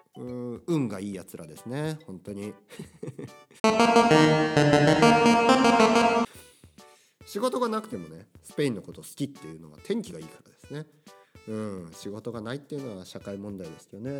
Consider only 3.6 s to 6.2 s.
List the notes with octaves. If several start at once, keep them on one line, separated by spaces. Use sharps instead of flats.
A3
A#3
A#3
D#3
D3
D3
D#3
A#3
A#3
C4
A#3
A3
A#3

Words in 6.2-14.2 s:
仕事がなくてもねスペインのこと好きっていうのは天気がいいからですね。うん仕事がないっていうのは社会問題ですけどね。